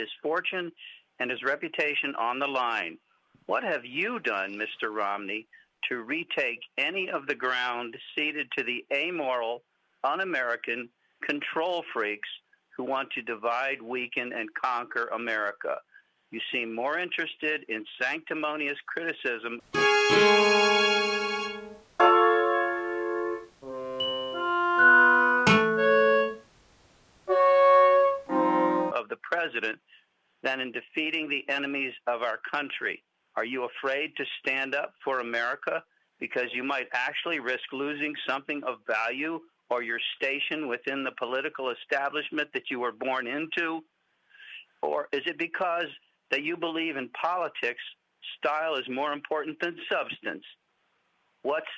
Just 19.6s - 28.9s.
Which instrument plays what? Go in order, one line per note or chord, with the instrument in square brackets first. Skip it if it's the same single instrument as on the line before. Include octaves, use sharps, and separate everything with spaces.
[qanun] G#4 [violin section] G#5 C#6 F6
[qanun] G#3 A3 C6
[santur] F4 A4 C#5 F5
[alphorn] C3
[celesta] F#7
[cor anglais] F4
[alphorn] B3 [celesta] F#6
[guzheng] A3
[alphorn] A4 [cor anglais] C#5
[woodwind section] F#4 [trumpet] C#5
[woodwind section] F3 G3 D#4 [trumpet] C4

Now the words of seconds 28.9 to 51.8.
of the president than in defeating the enemies of our country. Are you afraid to stand up for America because you might actually risk losing something of value or your station within the political establishment that you were born into? Or is it because that you believe in politics, style is more important than substance? What's